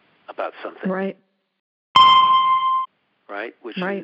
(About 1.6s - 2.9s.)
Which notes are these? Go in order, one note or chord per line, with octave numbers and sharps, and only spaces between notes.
C6